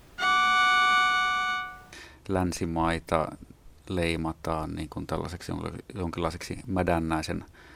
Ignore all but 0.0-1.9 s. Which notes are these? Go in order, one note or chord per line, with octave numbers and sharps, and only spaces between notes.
F#5 D6